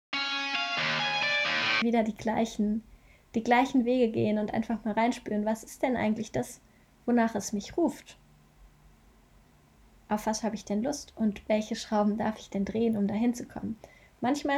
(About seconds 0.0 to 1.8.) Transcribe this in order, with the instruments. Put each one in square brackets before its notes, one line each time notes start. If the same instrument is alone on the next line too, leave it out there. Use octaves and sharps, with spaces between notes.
[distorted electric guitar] C#4
F5
D#2
G#5
D5
D#2
A2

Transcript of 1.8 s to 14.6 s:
wieder die gleichen, die gleichen Wege gehen und einfach mal reinspüren, was ist denn eigentlich das, wonach es mich ruft? Auf was habe ich denn Lust und welche Schrauben darf ich denn drehen, um dahin zu kommen? Manchmal